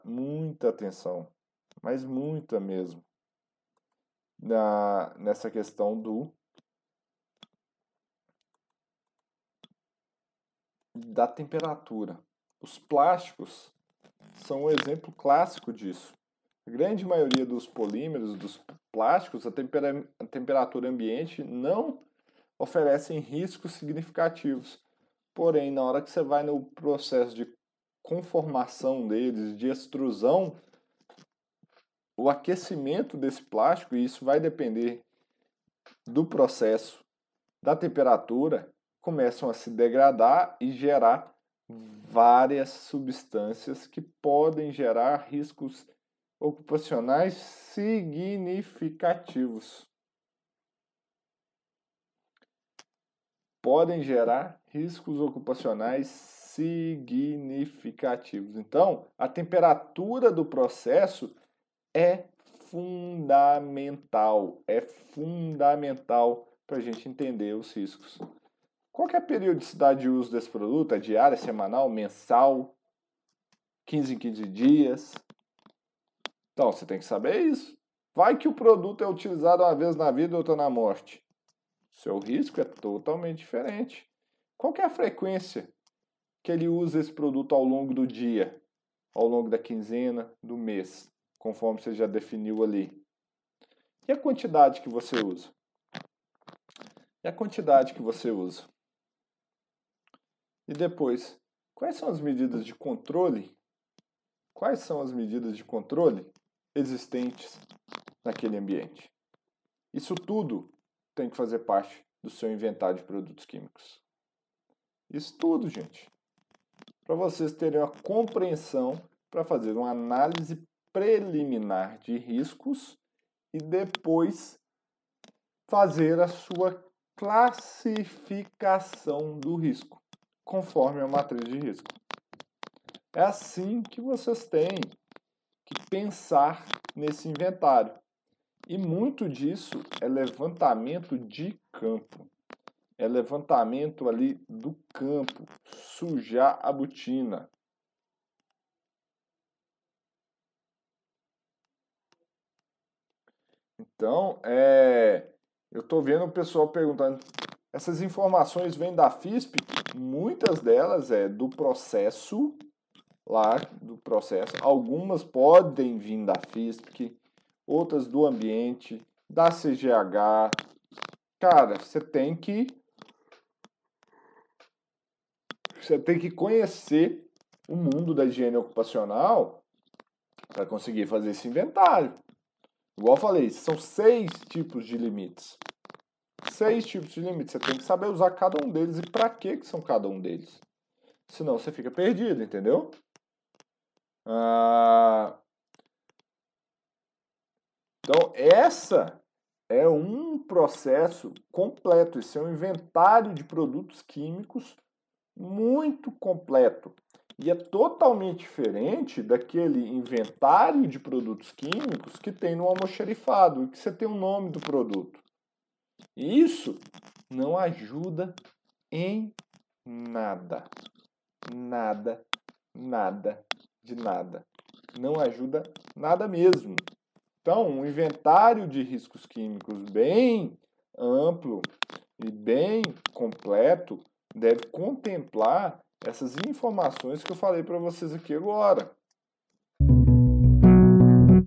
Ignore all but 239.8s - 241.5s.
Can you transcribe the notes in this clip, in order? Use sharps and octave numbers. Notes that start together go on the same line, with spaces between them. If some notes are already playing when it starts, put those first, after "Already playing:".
Already playing: C#2
B2
B2
B1
B1
B2 F#3
B2
B2
E1
F#3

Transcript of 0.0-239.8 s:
muita atenção, mas muita mesmo, na, nessa questão do da temperatura. Os plásticos são um exemplo clássico disso. A grande maioria dos polímeros, dos plásticos, a, tempera a temperatura ambiente não oferecem riscos significativos. Porém, na hora que você vai no processo de conformação deles, de extrusão, o aquecimento desse plástico, e isso vai depender do processo, da temperatura, começam a se degradar e gerar várias substâncias que podem gerar riscos ocupacionais significativos. Podem gerar riscos ocupacionais significativos. Então, a temperatura do processo é fundamental, é fundamental para a gente entender os riscos. Qual é a periodicidade de uso desse produto? É diária, semanal, mensal, 15 em 15 dias? Então, você tem que saber isso. Vai que o produto é utilizado uma vez na vida outra na morte. Seu risco é totalmente diferente. Qual é a frequência que ele usa esse produto ao longo do dia, ao longo da quinzena, do mês, conforme você já definiu ali? E a quantidade que você usa? E a quantidade que você usa? E depois, quais são as medidas de controle? Quais são as medidas de controle existentes naquele ambiente. Isso tudo tem que fazer parte do seu inventário de produtos químicos. Isso tudo, gente. Para vocês terem uma compreensão para fazer uma análise preliminar de riscos e depois fazer a sua classificação do risco, conforme a matriz de risco. É assim que vocês têm que pensar nesse inventário. E muito disso é levantamento de campo. É levantamento ali do campo, sujar a botina. Então, é, eu estou vendo o pessoal perguntando, essas informações vêm da FISP? Muitas delas é do processo lá do processo. Algumas podem vir da FISP, outras do ambiente, da CGH. Cara, você tem que você tem que conhecer o mundo da higiene ocupacional para conseguir fazer esse inventário. Igual eu falei, são seis tipos de limites. seis tipos de limites. Você tem que saber usar cada um deles e para que são cada um deles. Senão você fica perdido, entendeu? Ah, então, essa é um processo completo. Esse é um inventário de produtos químicos muito completo. E é totalmente diferente daquele inventário de produtos químicos que tem no almoxerifado, que você tem o nome do produto. Isso não ajuda em nada. Nada, nada, de nada. Não ajuda nada mesmo. Então, um inventário de riscos químicos bem amplo e bem completo deve contemplar essas informações que eu falei para vocês aqui agora.